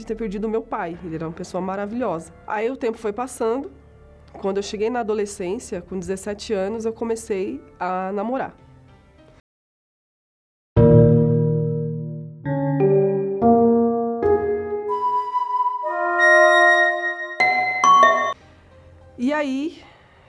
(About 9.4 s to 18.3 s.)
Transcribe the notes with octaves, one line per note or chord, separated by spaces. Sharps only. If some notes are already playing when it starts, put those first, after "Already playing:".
A#2 D#3 A#3 F4 A#4 D5
D3 C#4
G3 G4
A#3
G#4
B5
F4 D#5
A#6
F#5
C#6
E5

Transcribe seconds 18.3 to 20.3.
E aí,